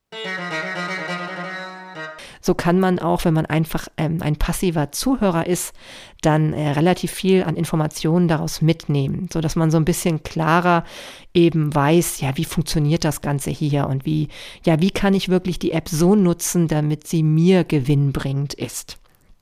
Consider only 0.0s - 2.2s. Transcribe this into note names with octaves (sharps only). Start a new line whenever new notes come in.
A3
F#3
F3
D#3
F#3
F3
F#3
D#3
F3
F3
F#3
F3
F#3
D#3